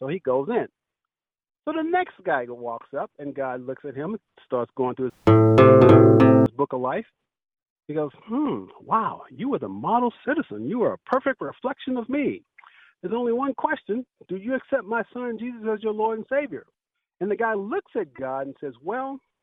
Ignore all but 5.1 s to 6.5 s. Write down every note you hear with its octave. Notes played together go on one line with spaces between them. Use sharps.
A2
C3
B2
A2
C3